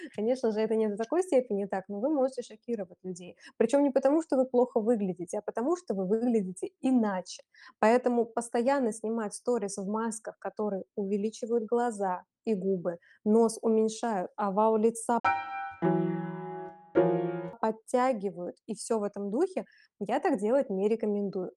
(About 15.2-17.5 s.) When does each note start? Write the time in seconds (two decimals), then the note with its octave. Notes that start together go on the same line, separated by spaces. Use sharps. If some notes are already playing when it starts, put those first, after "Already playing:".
15.24 G5 A#5 E6 F#6 D7
15.82 E3 F#3
16.95 E3 F3 F#4 A#4 C#5